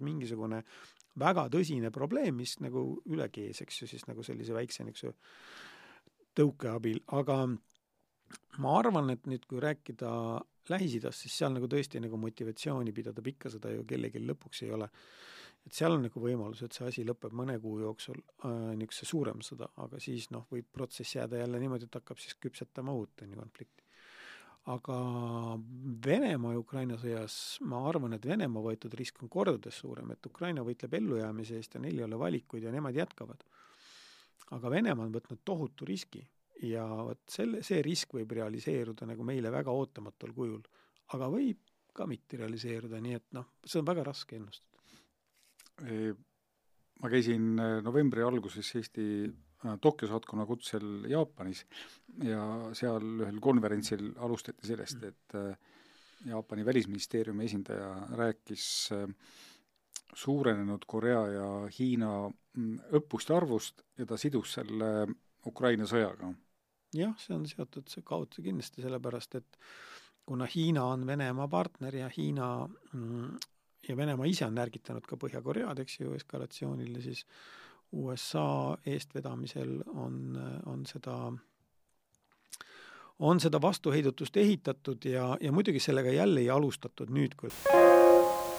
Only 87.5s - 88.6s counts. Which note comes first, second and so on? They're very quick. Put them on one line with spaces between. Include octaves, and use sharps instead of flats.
C#5 G#5 F4 D#5 C5